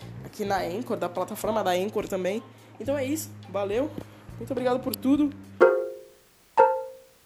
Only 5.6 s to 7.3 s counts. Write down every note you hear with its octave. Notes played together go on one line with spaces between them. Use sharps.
F4 F#4 G#4 A#4 C5
A#4 C5 A5 A#5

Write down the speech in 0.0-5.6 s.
aqui na Anchor, da plataforma da Anchor também. Então é isso, valeu, muito obrigado por tudo,